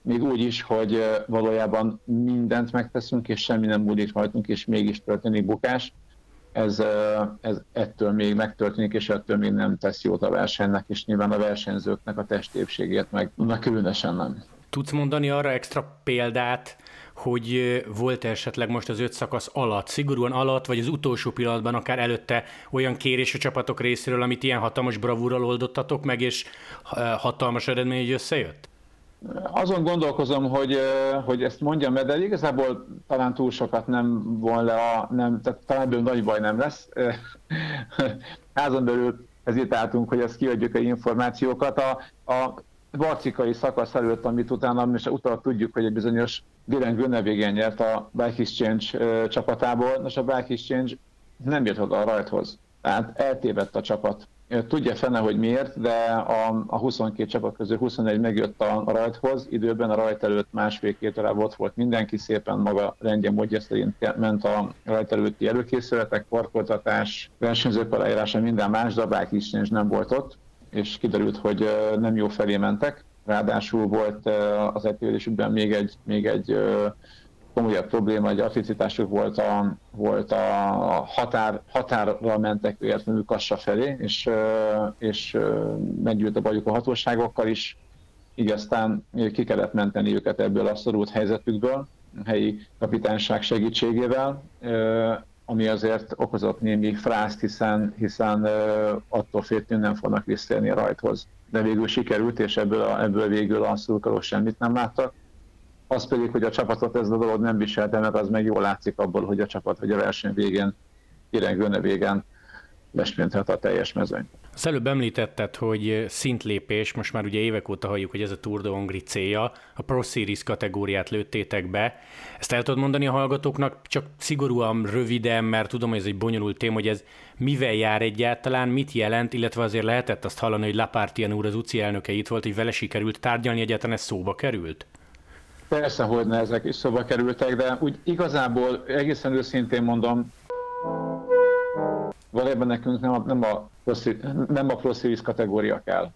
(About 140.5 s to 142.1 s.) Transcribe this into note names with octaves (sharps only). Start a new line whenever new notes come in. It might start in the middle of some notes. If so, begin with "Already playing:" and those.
Already playing: B4
G2 E3 A3 C4
B4
G#2 D#3 G3 A4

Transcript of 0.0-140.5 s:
Még úgy is, hogy valójában mindent megteszünk, és semmi nem múlik rajtunk, és mégis történik bukás. Ez, ez ettől még megtörténik, és ettől még nem tesz jót a versenynek, és nyilván a versenyzőknek a testépségét meg, meg különösen nem. Tudsz mondani arra extra példát, hogy volt esetleg most az öt szakasz alatt, szigorúan alatt, vagy az utolsó pillanatban, akár előtte olyan kérés a csapatok részéről, amit ilyen hatalmas bravúrral oldottatok meg, és hatalmas eredmény, hogy összejött? Azon gondolkozom, hogy, hogy ezt mondjam, de igazából talán túl sokat nem von le a, nem, tehát talán ebből nagy baj nem lesz. Házon belül hezitáltunk, hogy ezt kiadjuk egy információkat. A, a barcikai szakasz előtt, amit utána, és utána tudjuk, hogy egy bizonyos Dylan Grönevégen nyert a Bike Exchange csapatából. Nos, a Bike Exchange nem oda a rajthoz. Tehát eltévedt a csapat Tudja fene, hogy miért, de a, a 22 csapat közül 21 megjött a, rajthoz, időben a rajt előtt másfél-két órában volt mindenki, szépen maga rendje módja szerint ment a rajt előtti előkészületek, parkoltatás, versenyzők aláírása, minden más, dabák is nem volt ott, és kiderült, hogy nem jó felé mentek. Ráadásul volt az epülésükben még egy, még egy komolyabb probléma, egy atlicitásuk volt a, volt a határ, határra mentek értelmű Kassa felé, és, és meggyűlt a bajuk a hatóságokkal is, így aztán ki kellett menteni őket ebből a szorult helyzetükből. helyi kapitányság segítségével, ami azért okozott némi frászt, hiszen, hiszen attól féltünk nem fognak visszajönni a rajthoz. De végül sikerült, és ebből, a, ebből végül a szurkolók semmit nem láttak. Az pedig, hogy a csapatot ez a dolog nem viselte meg, az meg jól látszik abból, hogy a csapat, hogy a verseny végén, irányvőne végén lesminthet a teljes mezőny. Az előbb említetted, hogy szintlépés, most már ugye évek óta halljuk, hogy ez a Tour de Hongri célja, a Pro Series kategóriát lőttétek be. Ezt el tudod mondani a hallgatóknak, csak szigorúan röviden, mert tudom, hogy ez egy bonyolult téma, hogy ez mivel jár egyáltalán, mit jelent, illetve azért lehetett azt hallani, hogy Lapartian úr az UCI elnöke itt volt, hogy vele sikerült tárgyalni, egyáltalán ez szóba került? Persze, hogy ne ezek is szóba kerültek, de úgy igazából egészen őszintén mondom,